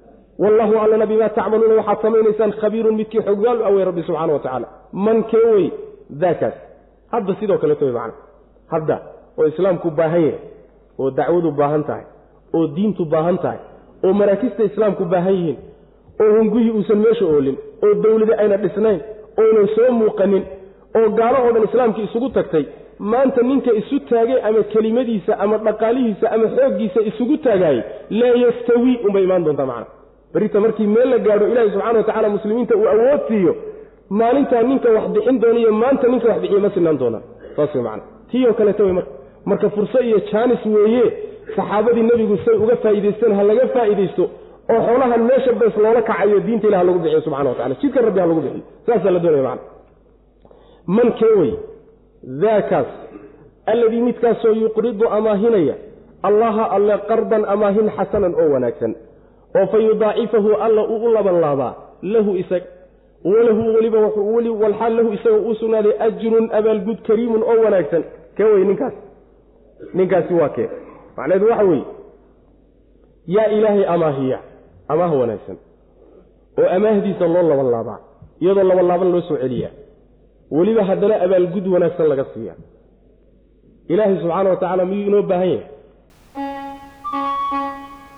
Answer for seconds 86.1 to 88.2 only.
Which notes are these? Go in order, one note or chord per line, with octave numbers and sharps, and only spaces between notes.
C#4
D6
C#4 C#6
C#4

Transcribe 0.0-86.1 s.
wallahu allana bimaa tacmaluuna waxaad samaynaysaan khabiirun midkii xoggaal awey rabbi subxana wa tacaala. Man kee wey? Daakaas hadda sidoo kaleeto wey macna. Hadda oo islaamku baahan yahay oo dacwadu baahan tahay oo diintu baahan tahay oo maraakista islaamku baahan yihiin oo hunguyii uusan meesha oolin oo dowladi ayna dhisnayn oynan soo muuqanin oo gaalo oo dhan islaamkii isugu tagtay maanta ninka isu taagay ama kelimadiisa ama dhaqaalihiisa ama xooggiisa isugu taagaayey laa yastawii unbay imaan doontaa macna. Berita markii meel la gaadho ilaahi subxana wa tacala muslimiinta uu awood siiyo maalintaa ninka wax bixin dooniyo maanta ninka wax bixiye ma sinaan doonaan saas wey macana tii oo kaleeta wey marka marka furso iyo jaanis weeye saxaabadii nebigu say uga faa'idaysteen ha laga faa'iidaysto oo xoolahan meesha bees loola kacayo diinta ilah lagu bixiyo subxana wa tacala jidka rabbi ha lagu bixiyo saasaa la doonaya macana man kee wey? Daakaas alladii midkaasoo yuqridu amaahinaya allaha alle qardan amaahin xasanan oo wanaagsan. Oo fa yudaacifahu alla uu u laban laabaa. Lahu isaga walahu weliba walxaal lahu isaga uu sugnaaday ajrun abaalgud kariimun oo wanaagsan. Kee wey ninkaas? Ninkaasi waa kee. Macnaheedu waxa weeye yaa ilaahay amaahiya amaah wanaagsan oo amaahdiisa loo laban laabaa iyadoo laban laaban loo soo celiyaa. Weliba haddana abaalgud wanaagsan laga siiya ilaahay subxaana wa tacaala miyuu inoo baahan yahay?